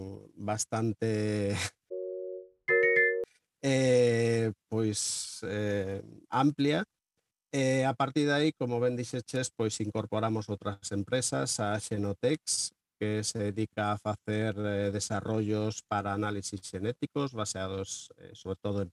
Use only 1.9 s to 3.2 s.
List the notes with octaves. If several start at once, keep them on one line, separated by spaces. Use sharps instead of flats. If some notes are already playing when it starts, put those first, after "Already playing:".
Already playing: F#4 A#4 C#5
F#4 A#4 C#5 A6 C7
A#6 C#7
A6 C7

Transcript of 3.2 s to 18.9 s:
eh, pois eh, amplia. E a partir de aí, como ben dixeches, pois incorporamos outras empresas, a Xenotex, que se dedica a facer eh, desarrollos para análisis xenéticos baseados eh, sobre todo en